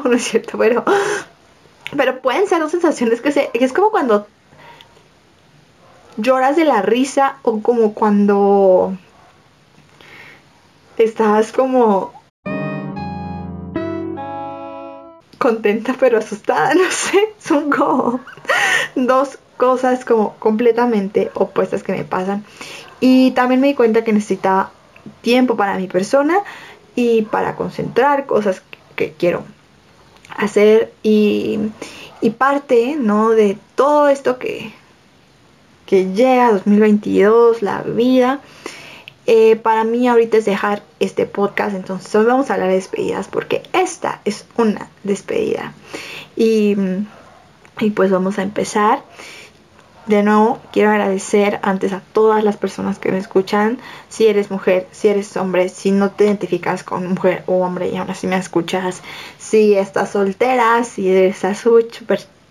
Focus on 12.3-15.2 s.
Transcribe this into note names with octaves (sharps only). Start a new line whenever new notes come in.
D3 D#3 G3 C#4 D#5
F2 G#5
G2 E4 F#4 E5
C#4 E4 G#5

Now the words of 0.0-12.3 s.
No es cierto, pero, pero pueden ser dos sensaciones que, se, que es como cuando lloras de la risa o como cuando estás como